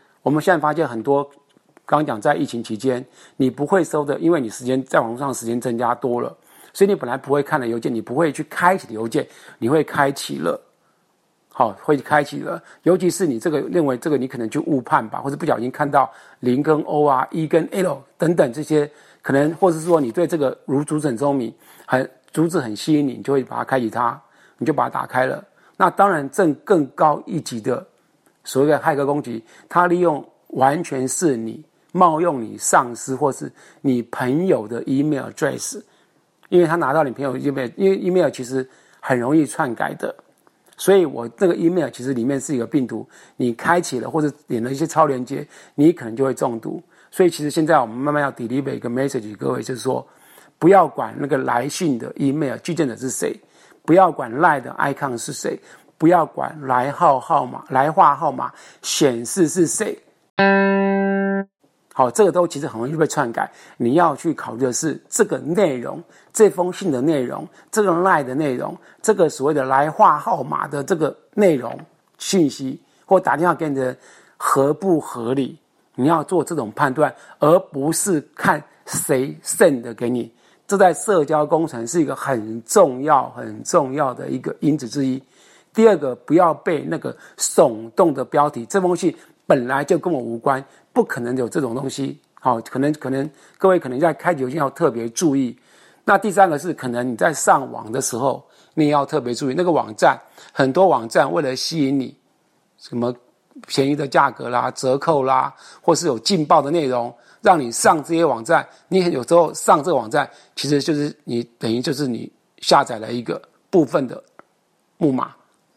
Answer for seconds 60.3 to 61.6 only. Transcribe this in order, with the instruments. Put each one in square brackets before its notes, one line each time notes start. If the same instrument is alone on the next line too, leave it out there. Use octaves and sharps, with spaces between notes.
[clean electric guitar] G3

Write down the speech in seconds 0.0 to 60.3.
我们现在发现很多，刚讲在疫情期间，你不会收的，因为你时间在网络上时间增加多了，所以你本来不会看的邮件，你不会去开启的邮件，你会开启了，好，会开启了。尤其是你这个认为这个你可能就误判吧，或者不小心看到 零跟 O 啊、E 跟 L 等等这些，可能或者是说你对这个如竹笋聪明，很竹子很吸引你，你就会把它开启它，你就把它打开了。那当然，正更高一级的所谓的骇客攻击，它利用完全是你冒用你上司或是 你朋友的 email address，因为他拿到你朋友 email，因为 email 其实 很容易篡改的，所以我这个 email 其实里面是一个病毒，你开启了或者点了一些超连接，你可能就会中毒。所以其实现在我们慢慢要 deliver 一个 message，各位就是说，不要管那个来信的 email 寄件者是谁。不要管赖的 icon 是谁，不要管来号号码、来话号码显示是谁，